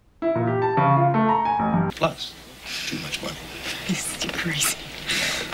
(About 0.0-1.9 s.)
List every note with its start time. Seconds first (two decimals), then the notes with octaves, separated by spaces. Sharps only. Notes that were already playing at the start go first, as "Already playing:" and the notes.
0.22 E4
0.35 A#2
0.47 G4
0.62 A5
0.77 C#3
0.96 F4
1.14 A3
1.29 A#5
1.45 G#5
1.59 A1
1.74 G2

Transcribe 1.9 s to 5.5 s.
Plus, too much money. You're crazy.